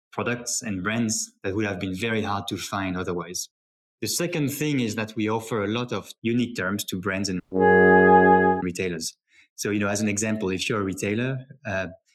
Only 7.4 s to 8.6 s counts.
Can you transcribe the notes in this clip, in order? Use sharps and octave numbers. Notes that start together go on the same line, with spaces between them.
F#2 G#4